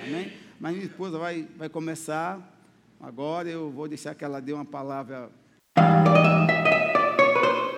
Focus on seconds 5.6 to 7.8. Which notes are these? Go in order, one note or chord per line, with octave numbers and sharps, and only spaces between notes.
G#2 E3 G3 F5
D5
D#5
E5
E5
D#5
E5
D5
C#5
B4
C5